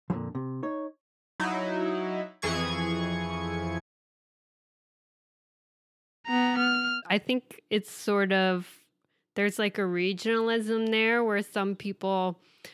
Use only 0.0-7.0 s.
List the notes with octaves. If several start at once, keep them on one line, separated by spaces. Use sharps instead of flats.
F2 A#2 D3 E3 F3
C3
D#4 C#5
F#3 D#4 E4
F2 E3 G#4 C#6 G#6
B3 A#5
F6